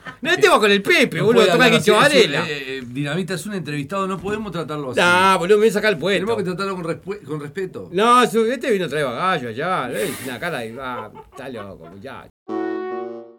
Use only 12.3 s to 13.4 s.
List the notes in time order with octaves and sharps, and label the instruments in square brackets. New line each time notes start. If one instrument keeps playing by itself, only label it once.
[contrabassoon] A2 [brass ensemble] F#4
[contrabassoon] A#2